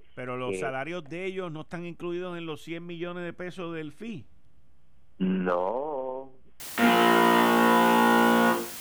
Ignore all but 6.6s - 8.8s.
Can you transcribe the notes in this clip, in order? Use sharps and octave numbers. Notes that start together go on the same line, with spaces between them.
A#2 F3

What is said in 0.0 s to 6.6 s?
Pero los salarios de ellos no están incluidos en los 100 millones de pesos del FI. No,